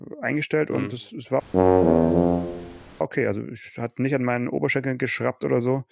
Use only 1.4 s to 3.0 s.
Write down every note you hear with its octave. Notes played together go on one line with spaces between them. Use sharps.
F#2
E2
F2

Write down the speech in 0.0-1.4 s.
eingestellt und mhm. es, es war